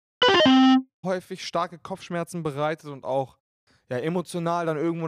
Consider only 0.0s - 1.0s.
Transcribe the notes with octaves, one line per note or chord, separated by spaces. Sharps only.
B4
G4
F4
D#5
C4